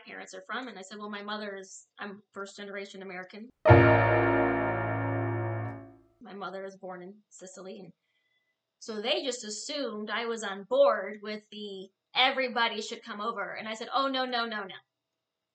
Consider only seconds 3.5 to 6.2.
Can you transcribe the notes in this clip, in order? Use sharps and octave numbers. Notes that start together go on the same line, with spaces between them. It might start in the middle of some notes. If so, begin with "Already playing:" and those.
A1 F4 A#4 D5 D#5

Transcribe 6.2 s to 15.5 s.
My mother is born in Sicily, and so they just assumed I was on board with the everybody should come over." And I said, "Oh no, no, no, no."